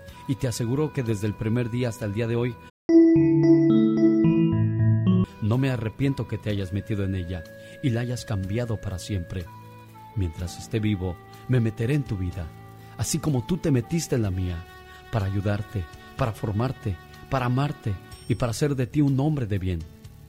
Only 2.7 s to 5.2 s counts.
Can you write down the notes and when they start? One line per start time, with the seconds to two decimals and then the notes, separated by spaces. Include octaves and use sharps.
2.89 E4
3.16 D3
3.43 E4
3.70 A3
3.97 E4
4.24 E3
4.52 A2
4.79 A2
5.07 F#3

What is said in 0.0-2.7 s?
Y te aseguro que desde el primer día hasta el día de hoy